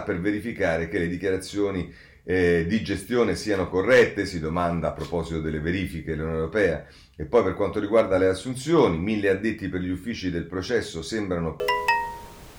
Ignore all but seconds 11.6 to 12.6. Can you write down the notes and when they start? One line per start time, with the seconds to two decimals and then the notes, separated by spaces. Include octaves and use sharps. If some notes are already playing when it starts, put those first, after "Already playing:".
Already playing: G#4 B4 D#5
11.68 B5 B6
11.88 A#5 A#6